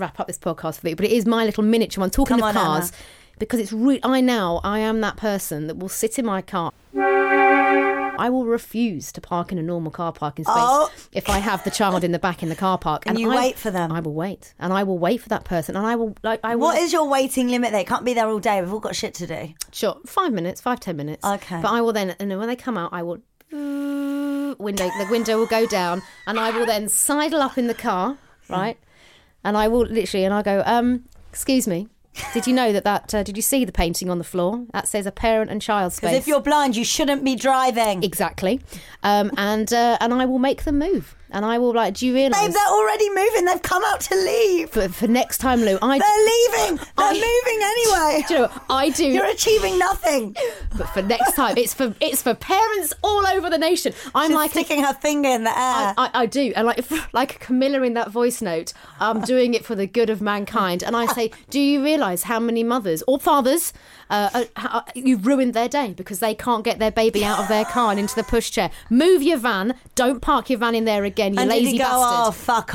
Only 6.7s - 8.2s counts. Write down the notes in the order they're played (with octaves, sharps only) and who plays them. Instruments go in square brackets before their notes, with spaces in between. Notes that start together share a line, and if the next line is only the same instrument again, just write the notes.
[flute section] C#4 G4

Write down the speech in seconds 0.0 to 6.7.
wrap up this podcast for you. But it is my little miniature one. Talking Come of on, cars, Emma. Because it's re- I now I am that person that will sit in my car.